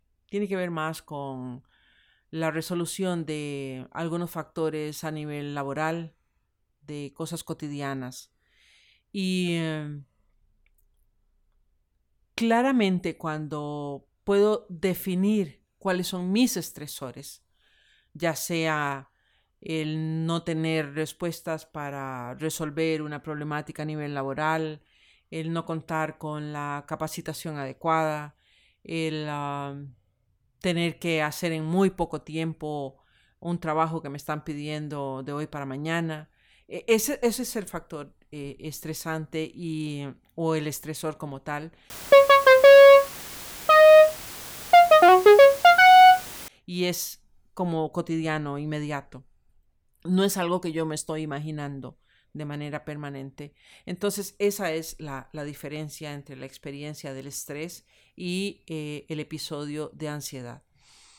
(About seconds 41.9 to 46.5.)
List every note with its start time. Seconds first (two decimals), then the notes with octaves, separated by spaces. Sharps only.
42.12 C#5
42.29 C#5
42.46 C5
42.64 C#5
43.69 D#5
44.73 F5
44.91 D#5
45.02 F4
45.08 F#4
45.26 G#4
45.39 C#5
45.65 F5
45.78 F#5